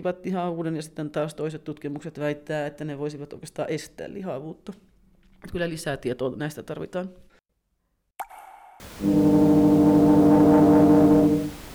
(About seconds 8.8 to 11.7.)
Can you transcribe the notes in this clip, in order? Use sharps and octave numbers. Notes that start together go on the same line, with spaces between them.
E2 G2 D#3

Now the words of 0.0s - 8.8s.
lihavuuden ja sitten taas toiset tutkimukset väittää, että ne voisivat oikeastaan estää lihavuutta. Kyllä lisää tietoa näistä tarvitaan.